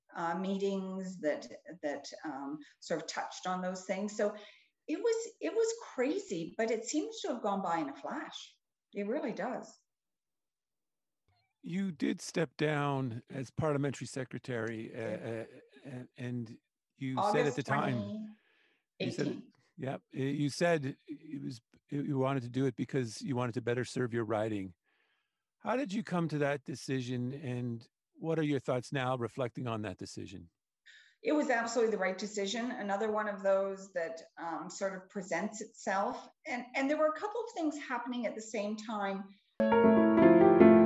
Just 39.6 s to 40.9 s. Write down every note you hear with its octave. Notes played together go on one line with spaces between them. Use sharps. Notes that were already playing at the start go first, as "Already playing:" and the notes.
Already playing: A3 C#5
A#4
A3
E4
E4
F3 F4
G4
A3 F4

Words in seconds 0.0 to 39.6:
uh, meetings that that um, sort of touched on those things. So it was it was crazy, but it seems to have gone by in a flash. It really does. You did step down as parliamentary secretary, uh, uh, and you August said at the time, you said, yeah, you said it was you wanted to do it because you wanted to better serve your riding. How did you come to that decision, and what are your thoughts now, reflecting on that decision? It was absolutely the right decision. Another one of those that um, sort of presents itself. And, and there were a couple of things happening at the same time